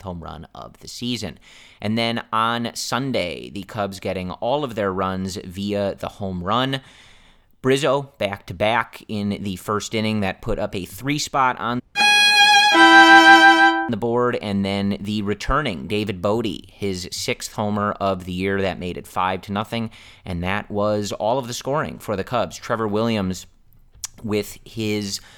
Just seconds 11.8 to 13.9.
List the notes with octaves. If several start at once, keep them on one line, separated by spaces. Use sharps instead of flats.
G#5
E4 G5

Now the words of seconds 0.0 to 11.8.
home run of the season. And then on Sunday, the Cubs getting all of their runs via the home run. Brizzo back to back in the first inning that put up a three spot on